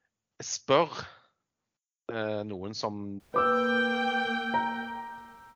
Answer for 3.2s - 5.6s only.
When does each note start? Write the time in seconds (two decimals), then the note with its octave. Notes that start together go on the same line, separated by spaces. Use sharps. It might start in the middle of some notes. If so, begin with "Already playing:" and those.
3.34 A#3 B4 G5 D6 E6
4.54 A#5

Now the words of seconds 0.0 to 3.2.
spør noen som